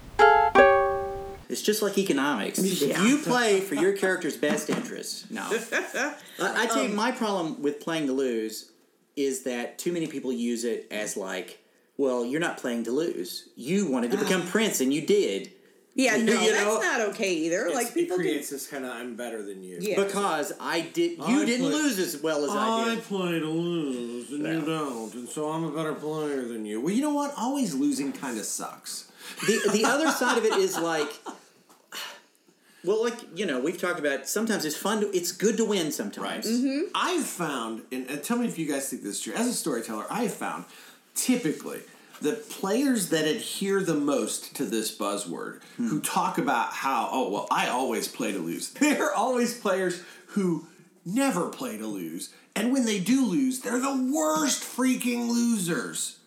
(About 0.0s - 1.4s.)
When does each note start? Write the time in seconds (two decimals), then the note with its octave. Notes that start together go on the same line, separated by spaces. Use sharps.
0.19 G#4 A4 F5
0.55 G4 C#5 C#6